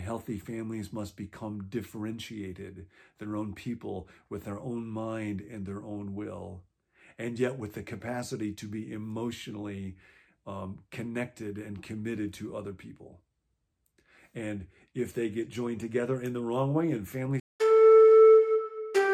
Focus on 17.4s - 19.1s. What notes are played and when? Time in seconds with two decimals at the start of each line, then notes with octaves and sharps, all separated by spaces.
17.60 A4
18.95 G4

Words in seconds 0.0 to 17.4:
healthy families must become differentiated, their own people with their own mind and their own will, and yet with the capacity to be emotionally um, connected and committed to other people. And if they get joined together in the wrong way in family